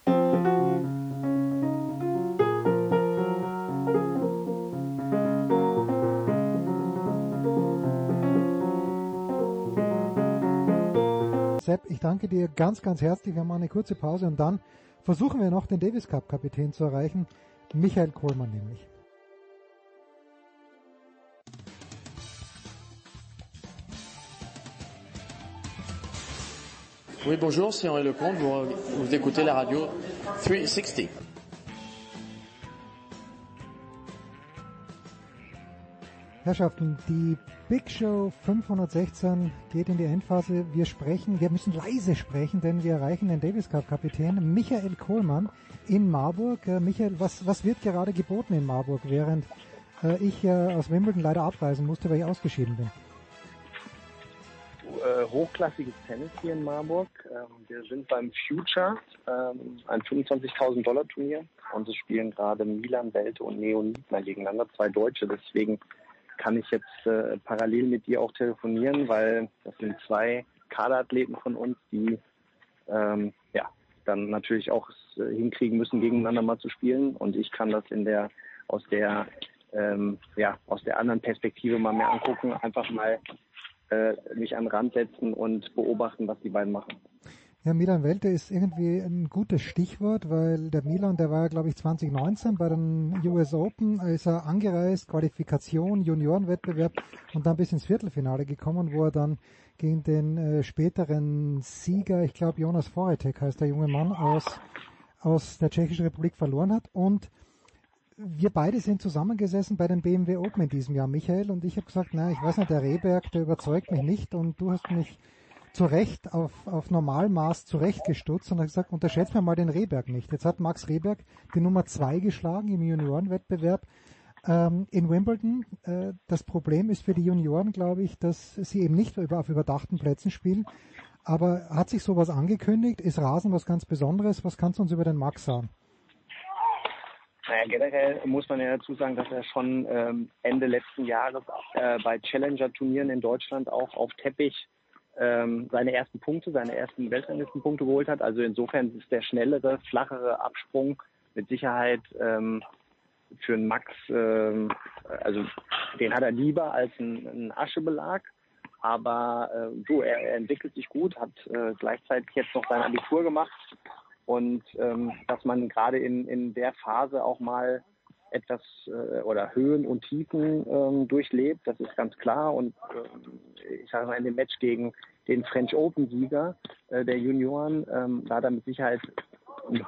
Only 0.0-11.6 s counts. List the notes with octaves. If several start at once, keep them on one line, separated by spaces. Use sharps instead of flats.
F3 C4
F3
F#4
C#3
C#3
C#3
C#4
C#3
C#4
C#3 D#4
C#3
F4
F#3
A#2 G#4
F3 A#4
F3 A#4
F#3
F#3
C#3
A#4
F3 G#4
C4
F3 A#3
F3 A#3
C#3
C#3
G#3
C#3
F#3 A#3
A#2
C4
A#2
C#3 G#3
F3
F#3
F3
F#3
C#3 G#3
C#3
A#3
F3
C3
F3
C#4
F3
F#3
F#3
F#3
C4
F#3 A#3
A#2
G#3
F#3
C#3 G#3
C#3 F#3
F3 G#3
A#2 A#3
A#2
C4